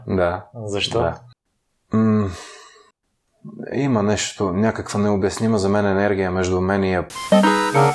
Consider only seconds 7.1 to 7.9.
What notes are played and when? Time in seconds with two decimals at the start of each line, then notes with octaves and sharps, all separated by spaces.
7.15 C6
7.32 G3 C4 A4 D#5
7.43 D#4 G#4 B4 A#5 E6 G6
7.74 C#3 A#3 D4 A#4 F#5 E6 C#7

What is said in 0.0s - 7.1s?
Да. Защо? Да. М- има нещо, някаква необяснима за мен енергия между мен и,